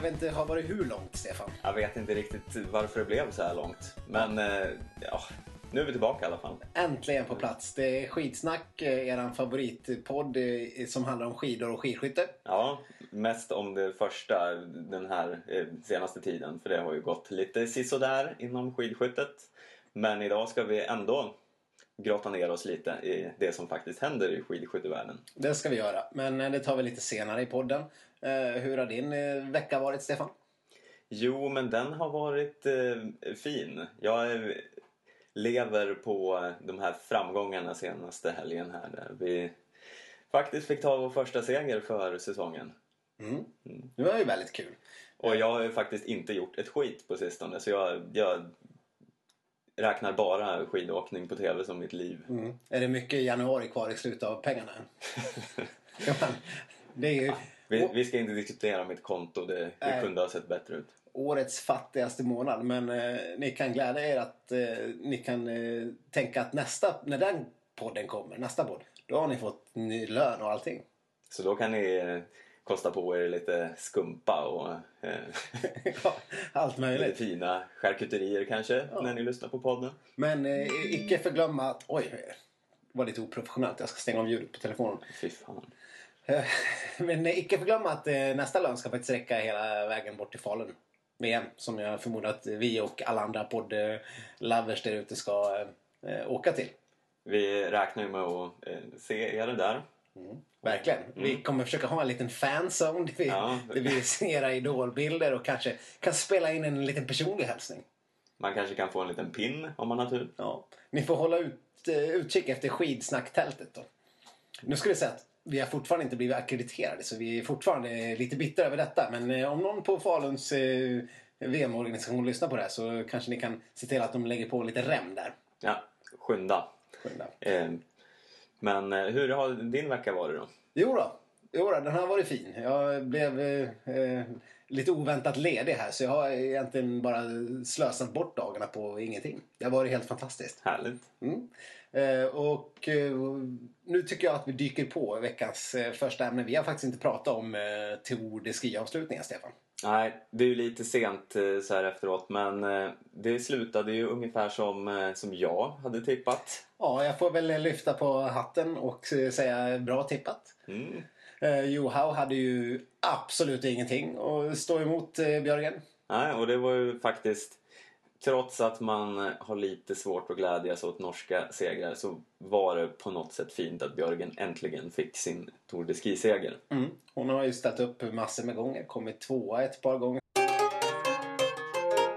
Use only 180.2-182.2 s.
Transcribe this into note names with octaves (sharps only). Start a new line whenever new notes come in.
C#4 G4
C#4 G4
G#4
G3
A#4
D#3
C#4 C5
D#3
D#3 C5
D#3
F3 C5
G#3
A#4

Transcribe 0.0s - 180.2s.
vet inte har varit hur långt, Stefan. Jag vet inte riktigt varför det blev så här långt. Men eh, ja, nu är vi tillbaka i alla fall. Äntligen på plats. Det är Skidsnack, eh, eran favoritpodd eh, som handlar om skidor och skidskytte. Ja, mest om det första den här eh, senaste tiden. För det har ju gått lite sisådär inom skidskyttet. Men idag ska vi ändå grotta ner oss lite i det som faktiskt händer i skidskyttevärlden. Det ska vi göra, men eh, det tar vi lite senare i podden. Eh, hur har din eh, vecka varit, Stefan? Jo, men den har varit eh, fin. Jag lever på de här framgångarna senaste helgen här där vi faktiskt fick ta vår första seger för säsongen. Mm. Det var ju väldigt kul. Och jag har ju faktiskt inte gjort ett skit på sistone så jag, jag räknar bara skidåkning på TV som mitt liv. Mm. Är det mycket januari kvar i slutet av pengarna? Ja, det är ju Vi, vi ska inte diskutera mitt konto, det, det kunde ha sett bättre ut. årets fattigaste månad. Men eh, ni kan glädja er att eh, ni kan eh, tänka att nästa, när den podden kommer, nästa podd, då har ni fått ny lön och allting. Så då kan ni eh, kosta på er lite skumpa och eh, Ja, Allt lite möjligt. fina charkuterier kanske när ni lyssnar på podden. Men eh, icke förglömma att, oj, det var lite oprofessionellt. Jag ska stänga av ljudet på telefonen. Fy fan. Eh, Men eh, icke förglömma att eh, nästa lön ska faktiskt räcka hela vägen bort till Falun. VM som jag förmodar att vi och alla andra podd-lovers där ute ska eh, åka till. Vi räknar ju med att se er där. Verkligen. Vi kommer försöka ha en liten fanzone där vi, Ja. där vi ser idolbilder och kanske kan spela in en liten personlig hälsning. Man kanske kan få en liten pin om man har tur. Ja. Ni får hålla ut, eh, utkik efter skidsnacktältet då. Nu ska vi säga att vi har fortfarande inte blivit akkrediterade så vi är fortfarande lite bittra över detta. Men eh, om någon på Faluns eh, VM-organisation lyssnar på det här så kanske ni kan se till att de lägger på lite rem där. Ja, skynda. Skynda. Eh, men eh, hur har din vecka varit då? Jo då. Jo då, den har varit fin. Jag blev eh, eh, lite oväntat ledig här så jag har egentligen bara slösat bort dagarna på ingenting. Det har varit helt fantastiskt. Härligt. Mm. Eh, och eh, nu tycker jag att vi dyker på veckans eh, första ämne. Vi har faktiskt inte pratat om eh, Tour de Ski-avslutningen, Stefan. Nej, det är ju lite sent eh, så här efteråt men eh, det slutade ju ungefär som, eh, som jag hade tippat. Ja, jag får väl lyfta på hatten och säga bra tippat. Mm. Johaug hade ju absolut ingenting att stå emot Björgen. Nej, och det var ju faktiskt Trots att man har lite svårt att glädjas åt norska segrar så var det på något sätt fint att Björgen äntligen fick sin Tour de Ski-seger. Mm. Hon har ju ställt upp massor med gånger. Kommit tvåa ett par gånger